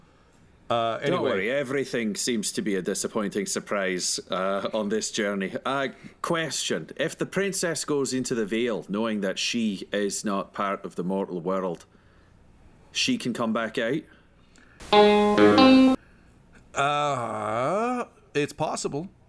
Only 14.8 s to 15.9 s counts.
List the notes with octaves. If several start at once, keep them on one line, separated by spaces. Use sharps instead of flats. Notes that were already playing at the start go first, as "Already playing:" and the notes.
G#3
G#2
C4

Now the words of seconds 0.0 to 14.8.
uh, anyway, Don't worry, everything seems to be a disappointing surprise uh, on this journey. Uh, question If the princess goes into the veil knowing that she is not part of the mortal world, she can come back out?